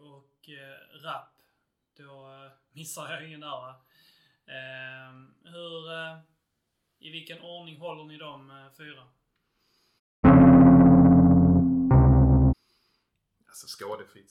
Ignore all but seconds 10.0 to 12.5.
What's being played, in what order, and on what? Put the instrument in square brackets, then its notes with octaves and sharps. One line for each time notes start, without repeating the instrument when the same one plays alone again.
[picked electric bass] F1 F2 C#3 C4
C#2 C3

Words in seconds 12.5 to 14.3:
Alltså skadefritt